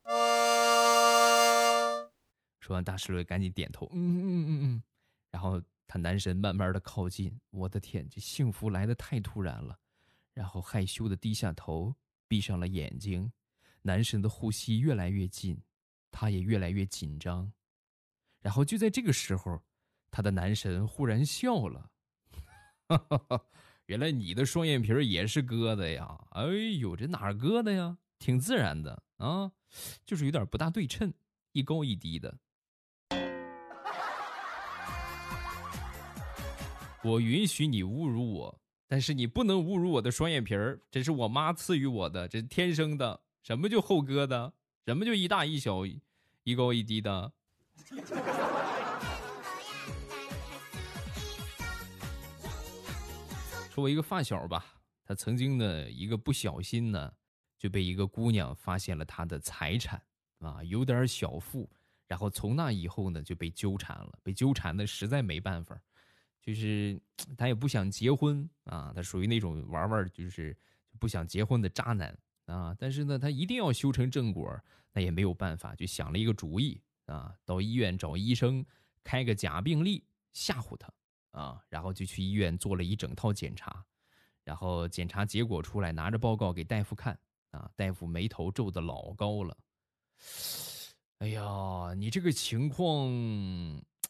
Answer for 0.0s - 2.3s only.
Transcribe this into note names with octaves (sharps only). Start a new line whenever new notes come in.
A#3 D5 F5